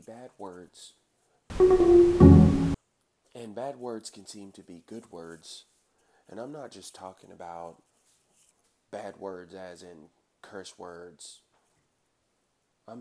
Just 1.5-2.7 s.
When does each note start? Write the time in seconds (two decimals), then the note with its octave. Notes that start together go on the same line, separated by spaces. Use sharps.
1.60 F#4
1.70 F#4
1.80 F4
2.20 F2 C#3 E3 G#3 C#4 F#4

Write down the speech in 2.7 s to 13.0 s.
and bad words can seem to be good words. And I'm not just talking about bad words as in curse words. I'm